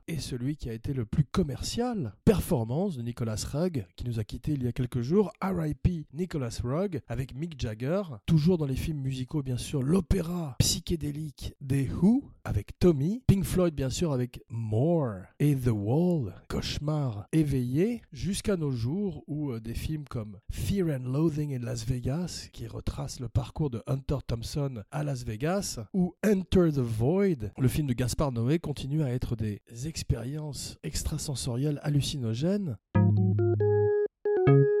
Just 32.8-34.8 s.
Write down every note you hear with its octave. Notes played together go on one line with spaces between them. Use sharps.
G#2 F3
F#3
F4
G#4
G#4
F#4
C#3 G#4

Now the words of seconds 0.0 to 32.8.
est celui qui a été le plus commercial. Performance de Nicolas Rugg, qui nous a quitté il y a quelques jours. R.I.P. Nicolas Rugg, avec Mick Jagger toujours dans les films musicaux bien sûr, l'opéra psychédélique des Who avec Tommy, Pink Floyd bien sûr avec More et The Wall, cauchemar éveillé, jusqu'à nos jours où euh, des films comme Fear and Loathing in Las Vegas, qui retrace le parcours de Hunter Thompson à Las Vegas, ou Enter the Void, le film de Gaspard Noé, continue à être des expériences extrasensorielles hallucinogènes,